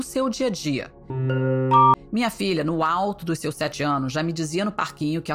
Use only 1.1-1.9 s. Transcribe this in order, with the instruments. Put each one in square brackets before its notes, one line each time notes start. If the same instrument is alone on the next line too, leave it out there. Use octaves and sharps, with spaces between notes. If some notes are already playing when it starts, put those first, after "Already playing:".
Already playing: [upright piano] C3
[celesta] C5
A#5 D6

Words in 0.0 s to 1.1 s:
seu dia a dia.